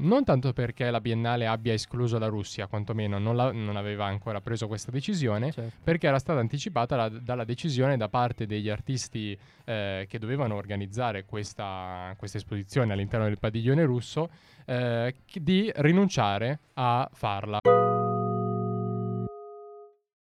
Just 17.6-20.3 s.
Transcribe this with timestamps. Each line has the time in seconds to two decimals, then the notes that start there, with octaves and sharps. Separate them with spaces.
17.65 A#2 F#3 G#4 B4 F5 D#6